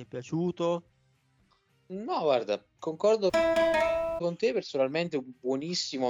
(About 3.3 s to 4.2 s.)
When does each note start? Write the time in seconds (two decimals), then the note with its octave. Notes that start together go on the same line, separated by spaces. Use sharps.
3.34 E4
3.56 E4
3.74 D#4
3.80 E4